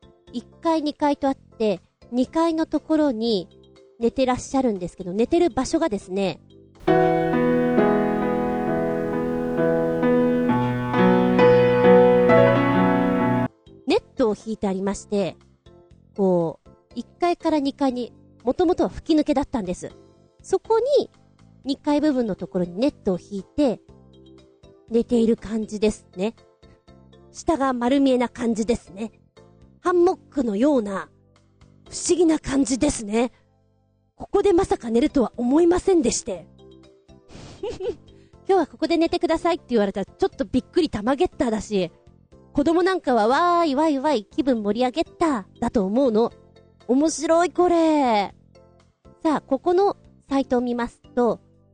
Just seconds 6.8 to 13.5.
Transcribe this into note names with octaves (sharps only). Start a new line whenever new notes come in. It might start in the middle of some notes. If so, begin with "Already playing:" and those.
E3 F#4
B3
E3 G#3 G#4
B3
E3
B3
E3
B3
B2
F#3 B3
B2 B3 B4
F#3 B3 B4
B2 E5
C#5
B4
C#4 C#5
F#3 B3
B2